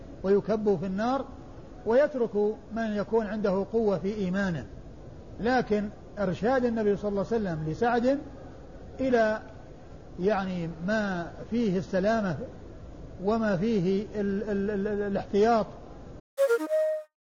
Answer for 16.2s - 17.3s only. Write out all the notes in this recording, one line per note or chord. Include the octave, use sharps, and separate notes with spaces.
C#5
A#4
D#4
D#5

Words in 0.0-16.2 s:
ويكبوا في النار ويترك من يكون عنده قوة في إيمانه. لكن إرشاد النبي صلى الله عليه وسلم لسعد إلى يعني ما فيه السلامة وما فيه ال ال ال الاحتياط